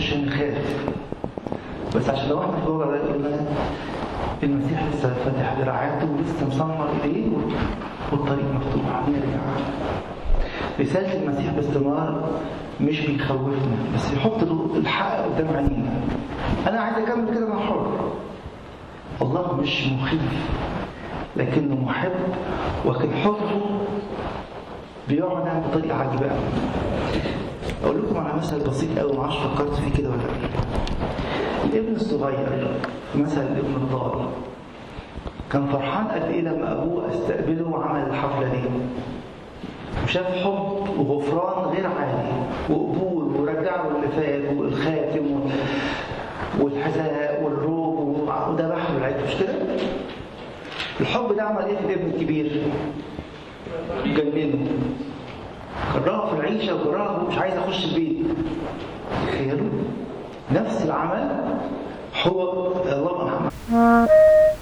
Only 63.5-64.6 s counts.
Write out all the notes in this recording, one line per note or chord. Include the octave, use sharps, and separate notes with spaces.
A#3
D#5